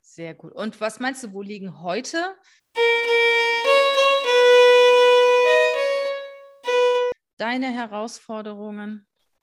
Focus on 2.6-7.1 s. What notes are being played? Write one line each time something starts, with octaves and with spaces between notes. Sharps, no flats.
A#4
A#4
C#5
C#5
B4
D#5
C#5
B4